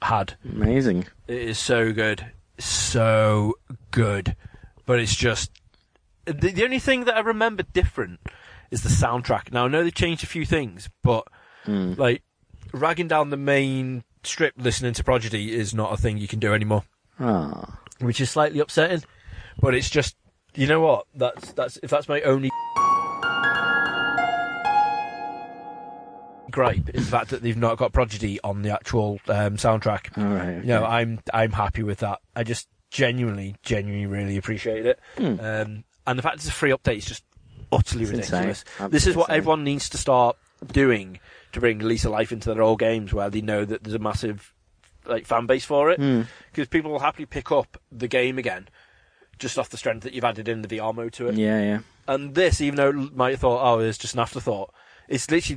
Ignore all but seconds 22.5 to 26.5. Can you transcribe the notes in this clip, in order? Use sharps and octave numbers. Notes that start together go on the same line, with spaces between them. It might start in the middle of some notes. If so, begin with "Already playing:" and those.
Already playing: A#5
C#6
F6
G#6
F6
F6
F5
G#5